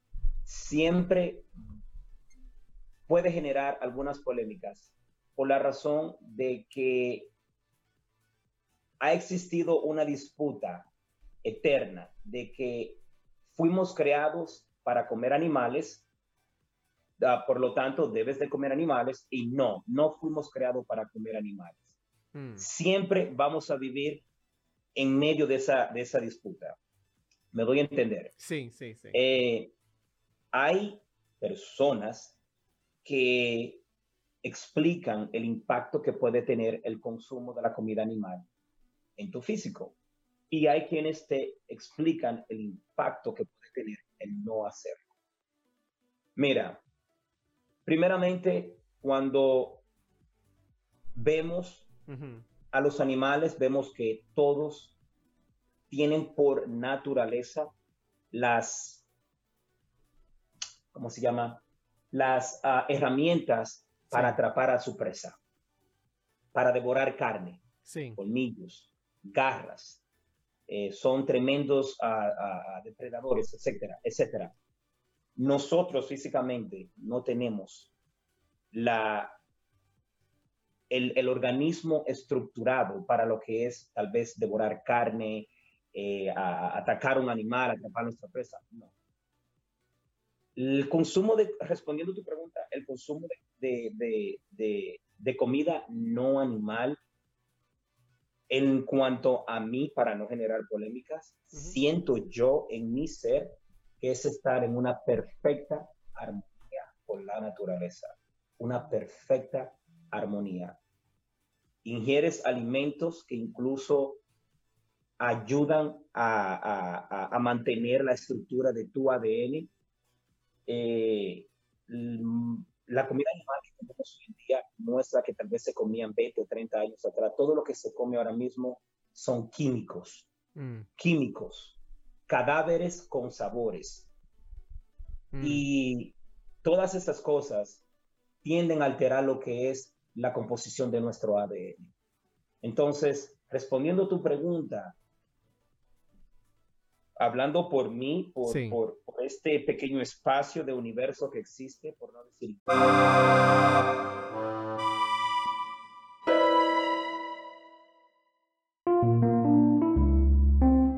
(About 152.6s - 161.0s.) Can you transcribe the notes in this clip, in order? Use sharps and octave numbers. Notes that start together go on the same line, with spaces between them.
G2 C3 C5 F5 D6 D#6
A2
B5 D6
E4 B4 C5 D5 D#5 B5
F4
A#2
A#3
D4
E4
C#2
C4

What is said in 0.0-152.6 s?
siempre puede generar algunas polémicas por la razón de que ha existido una disputa eterna de que fuimos creados para comer animales, ah, por lo tanto debes de comer animales y no, no fuimos creados para comer animales. Hmm. Siempre vamos a vivir en medio de esa, de esa disputa. Me doy a entender. Sí, sí, sí. Eh, hay personas que explican el impacto que puede tener el consumo de la comida animal en tu físico. Y hay quienes te explican el impacto que puede tener el no hacerlo. Mira, primeramente, cuando vemos a los animales, vemos que todos tienen por naturaleza las, ¿cómo se llama? Las ah, herramientas para atrapar a su presa, para devorar carne, colmillos, garras. Eh, son tremendos uh, depredadores, etcétera, etcétera. Nosotros físicamente no tenemos la, el, el, organismo estructurado para lo que es tal vez devorar carne, eh, a, atacar un animal, atrapar nuestra presa. No. El consumo de, respondiendo a tu pregunta, el consumo de, de, de, de comida no animal en cuanto a mí, para no generar polémicas, siento yo en mi ser que es estar en una perfecta armonía con la naturaleza, una perfecta armonía. Ingieres alimentos que incluso ayudan a, mantener la estructura de tu ADN. Eh, la comida animal que comemos hoy en día muestra que tal vez se comían 20 o 30 años atrás. Todo lo que se come ahora mismo son químicos, mm. químicos, cadáveres con sabores. Mm. Y todas estas cosas tienden a alterar lo que es la composición de nuestro ADN. Entonces, respondiendo a tu pregunta, hablando por mí, por, por, este pequeño espacio de universo que existe, por no decir